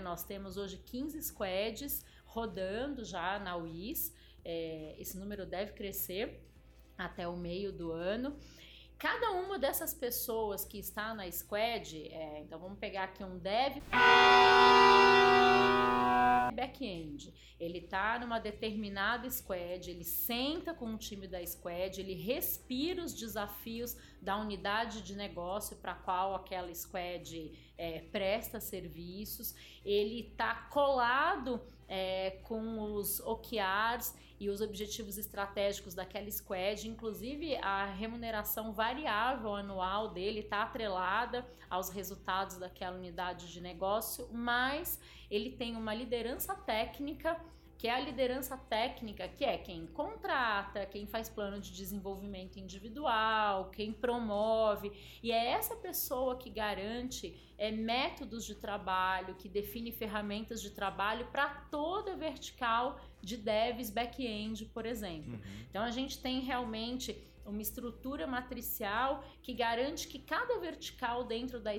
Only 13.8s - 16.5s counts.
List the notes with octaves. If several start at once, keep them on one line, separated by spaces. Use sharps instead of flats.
B2 B3 G4 A#4